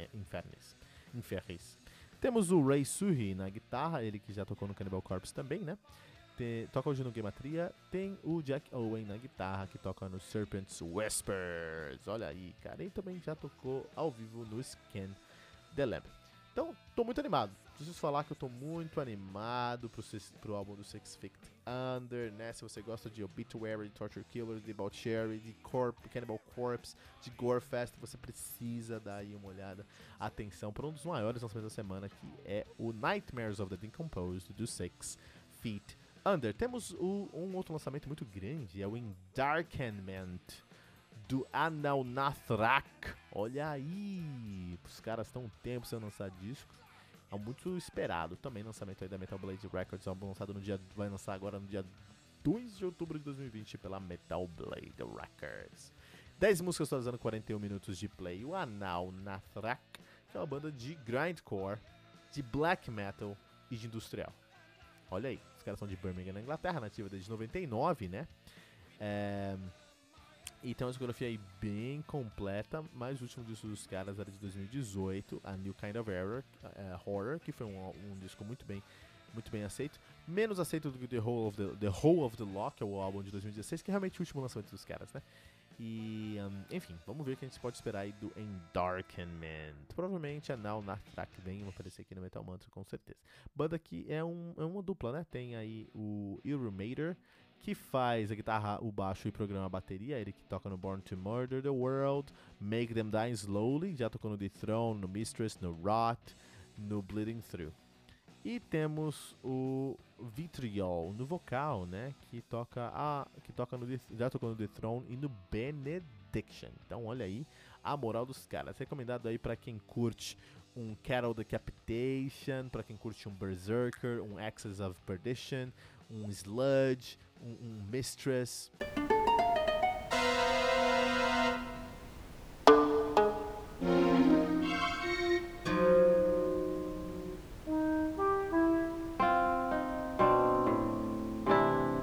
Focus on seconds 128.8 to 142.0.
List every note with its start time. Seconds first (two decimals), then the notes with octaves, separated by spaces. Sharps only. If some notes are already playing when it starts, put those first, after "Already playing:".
128.81 D5
128.97 D4
129.10 A4
129.27 A#5
129.39 F5
129.56 D#5
129.68 D#5
129.83 F#5
130.11 B3 B4 C5 E5 F5 A#5
132.67 D3
133.17 G#3
133.78 F3 C4 C#4 F4 A#4
134.20 D#4
134.59 F5 C6 C#6 E6 F6 G6
134.98 F4 A#6 C#7
135.65 F3 F#3 D#4
137.67 D#4
138.18 G4
138.52 E4
139.20 C4 F4
139.71 D#4
140.19 B2 C4 D4
140.66 A2
141.46 C3 E3 D4 E4